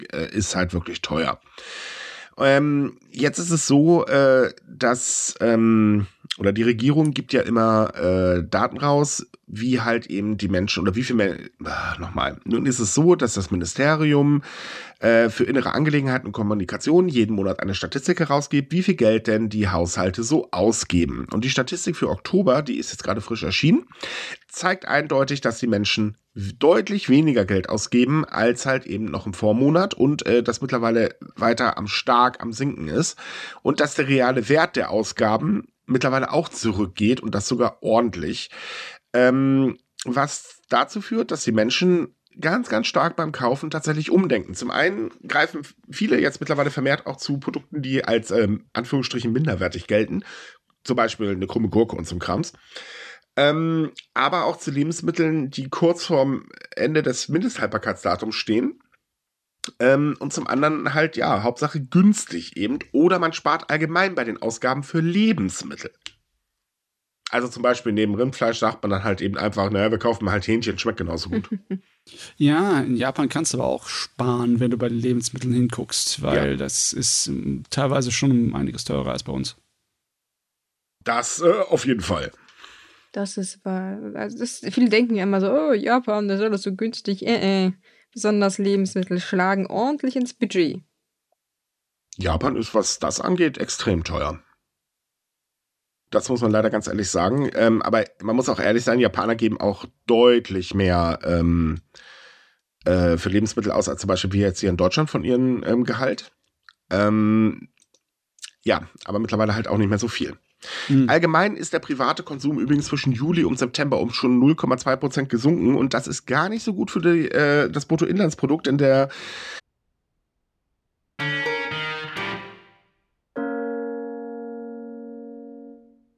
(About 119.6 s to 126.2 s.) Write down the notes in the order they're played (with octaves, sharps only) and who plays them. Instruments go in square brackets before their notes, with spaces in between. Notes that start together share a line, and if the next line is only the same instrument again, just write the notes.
[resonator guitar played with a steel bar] D3 [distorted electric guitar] C#4
[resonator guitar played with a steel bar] A#4
[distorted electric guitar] D#3
[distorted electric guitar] A2 F3 [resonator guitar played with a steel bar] G3
[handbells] A#3 C#4 A#4 C#5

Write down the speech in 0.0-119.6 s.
äh, ist halt wirklich teuer. Ähm, jetzt ist es so, äh, dass ähm, oder die Regierung gibt ja immer äh, Daten raus, wie halt eben die Menschen oder wie viel mehr. Ah, nochmal. Nun ist es so, dass das Ministerium äh, für innere Angelegenheiten und Kommunikation jeden Monat eine Statistik herausgibt, wie viel Geld denn die Haushalte so ausgeben. Und die Statistik für Oktober, die ist jetzt gerade frisch erschienen, zeigt eindeutig, dass die Menschen deutlich weniger Geld ausgeben als halt eben noch im Vormonat und äh, das mittlerweile weiter am stark am sinken ist und dass der reale Wert der Ausgaben mittlerweile auch zurückgeht und das sogar ordentlich. Ähm, was dazu führt, dass die Menschen ganz, ganz stark beim Kaufen tatsächlich umdenken. Zum einen greifen viele jetzt mittlerweile vermehrt auch zu Produkten, die als ähm, Anführungsstrichen minderwertig gelten. Zum Beispiel eine krumme Gurke und zum Krams. Ähm, aber auch zu Lebensmitteln, die kurz vorm Ende des Mindesthaltbarkeitsdatums stehen. Ähm, und zum anderen halt, ja, Hauptsache günstig eben. Oder man spart allgemein bei den Ausgaben für Lebensmittel. Also zum Beispiel neben Rindfleisch sagt man dann halt eben einfach, naja, wir kaufen halt Hähnchen, schmeckt genauso gut. Ja, in Japan kannst du aber auch sparen, wenn du bei den Lebensmitteln hinguckst, weil Ja. das ist ähm, teilweise schon einiges teurer als bei uns. Das äh, auf jeden Fall. Das ist wahr. Also das, viele denken ja immer so, oh, Japan, das ist alles so günstig. Äh, äh. Besonders Lebensmittel schlagen ordentlich ins Budget. Japan ist, was das angeht, extrem teuer. Das muss man leider ganz ehrlich sagen. Ähm, aber man muss auch ehrlich sein, Japaner geben auch deutlich mehr ähm, äh, für Lebensmittel aus, als zum Beispiel wir jetzt hier in Deutschland von ihrem ähm, Gehalt. Ähm, ja, aber mittlerweile halt auch nicht mehr so viel. Mhm. Allgemein ist der private Konsum übrigens zwischen Juli und September um schon 0,2 Prozent gesunken und das ist gar nicht so gut für die, äh, das Bruttoinlandsprodukt, denn der